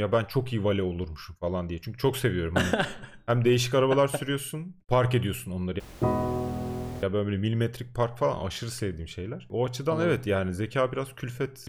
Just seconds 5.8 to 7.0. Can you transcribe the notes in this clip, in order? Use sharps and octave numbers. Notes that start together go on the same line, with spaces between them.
E1 G#2 B3 F#4 D#5 B5